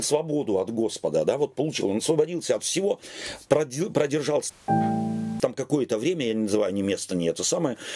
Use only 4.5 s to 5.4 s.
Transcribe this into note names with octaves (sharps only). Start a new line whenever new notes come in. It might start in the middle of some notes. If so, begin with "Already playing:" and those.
A2 E3 G3 G5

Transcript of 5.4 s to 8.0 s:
там какое-то время, я не называю ни место, ни это самое,